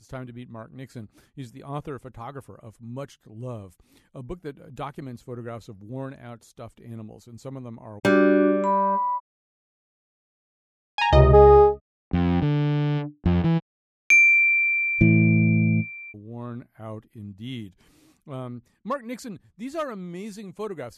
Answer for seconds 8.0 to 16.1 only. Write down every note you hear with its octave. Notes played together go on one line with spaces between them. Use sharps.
G3 D4 F#4
B5
G#5 A#5
C#2 C3 D#5
G#4
F2
D3
F2
E3
D7
A2 E3